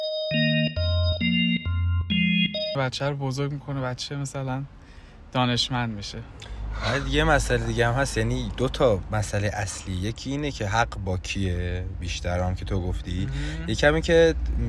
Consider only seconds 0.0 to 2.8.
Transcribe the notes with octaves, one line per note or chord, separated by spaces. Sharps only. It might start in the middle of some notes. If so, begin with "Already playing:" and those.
Already playing: D#5
D#3 A#3
F2 D#5
F3 A#3
F2
F3 G#3
D#5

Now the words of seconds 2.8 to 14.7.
بچه رو بزرگ می‌کنه بچه مثلا دانشمند میشه. یه مسئله دیگه هم هست یعنی دو تا مسئله اصلی. یکی اینه که حق با کیه بیشتر هم که تو گفتی. یکی همین که